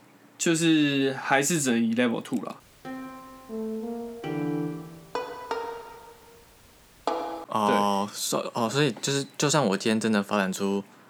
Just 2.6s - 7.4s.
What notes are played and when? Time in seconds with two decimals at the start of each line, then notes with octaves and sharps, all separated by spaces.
2.85 C4
3.49 A3
3.81 A#3
4.24 D3 E3 G4
5.15 B4
5.51 A#4
7.07 E3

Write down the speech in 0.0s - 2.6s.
就是还是只能以 level two 了。